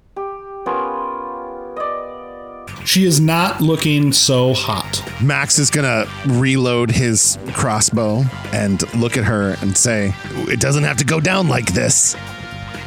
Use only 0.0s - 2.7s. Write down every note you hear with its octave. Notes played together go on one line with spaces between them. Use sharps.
G4
B3 C#4 F4 A#4
D5 D#5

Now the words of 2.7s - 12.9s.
She is not looking so hot. Max is gonna reload his crossbow and look at her and say, It doesn't have to go down like this.